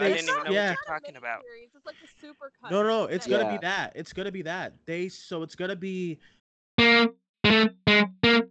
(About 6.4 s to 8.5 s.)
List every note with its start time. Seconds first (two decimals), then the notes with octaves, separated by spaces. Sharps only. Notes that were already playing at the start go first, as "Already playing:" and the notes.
6.79 A#3
7.45 G#3
7.51 A3
7.87 G#3
8.24 A#3